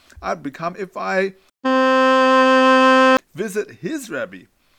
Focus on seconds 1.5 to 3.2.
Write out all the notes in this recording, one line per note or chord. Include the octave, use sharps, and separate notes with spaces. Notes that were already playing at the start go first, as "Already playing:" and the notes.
C4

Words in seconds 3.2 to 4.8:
visit his Rebbe.